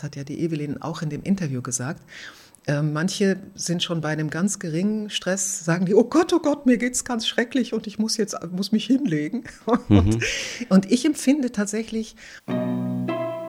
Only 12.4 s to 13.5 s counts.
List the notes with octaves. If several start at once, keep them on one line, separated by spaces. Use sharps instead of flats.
B1 B2 D#5
E4 E5 C6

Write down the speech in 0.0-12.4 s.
hat ja die Evelyn auch in dem Interview gesagt. Äh, manche sind schon bei einem ganz geringen Stress, sagen die, oh Gott, oh Gott, mir geht's ganz schrecklich und ich muss jetzt, muss mich hinlegen. Mhm. Und, und ich empfinde tatsächlich,